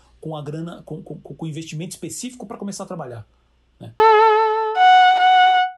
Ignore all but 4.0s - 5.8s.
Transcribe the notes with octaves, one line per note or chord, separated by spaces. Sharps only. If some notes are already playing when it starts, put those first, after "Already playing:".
Already playing: A4
F#5
F#5